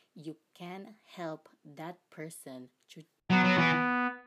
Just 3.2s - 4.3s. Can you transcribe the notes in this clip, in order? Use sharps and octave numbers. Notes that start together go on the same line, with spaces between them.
F#3 B3
F#3
E3